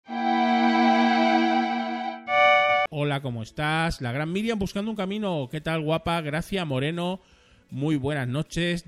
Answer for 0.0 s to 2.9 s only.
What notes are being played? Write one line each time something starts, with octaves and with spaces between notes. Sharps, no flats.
A#3 E4 F#5 G5
D5 F#5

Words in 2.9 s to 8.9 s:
Hola, ¿cómo estás? La gran Miriam buscando un camino. ¿Qué tal, guapa? Gracia Moreno. Muy buenas noches.